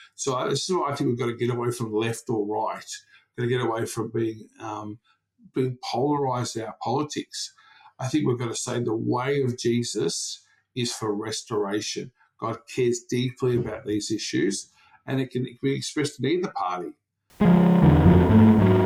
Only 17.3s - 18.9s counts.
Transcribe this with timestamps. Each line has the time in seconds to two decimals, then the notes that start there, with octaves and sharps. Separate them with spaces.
17.41 F3 G#3
17.82 E2 D3 E3
18.04 G1 F2 F3 F#3
18.29 G#2 A3
18.58 G#2 F#3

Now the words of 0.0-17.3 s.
So this is why I think we've got to get away from left or right. We've Got to get away from being um, being polarized in our politics. I think we've got to say the way of Jesus is for restoration. God cares deeply about these issues, and it can, it can be expressed in either party.